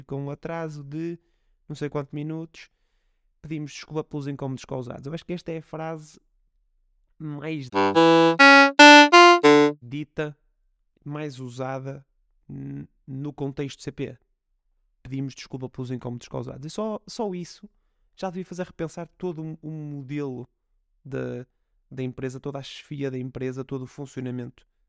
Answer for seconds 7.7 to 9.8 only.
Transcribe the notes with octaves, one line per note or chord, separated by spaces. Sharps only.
G2
E3
C#4
D4
F4
D3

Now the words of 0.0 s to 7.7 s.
com um atraso de não sei quantos minutos. Pedimos desculpa pelos incómodos causados. Eu acho que esta é a frase mais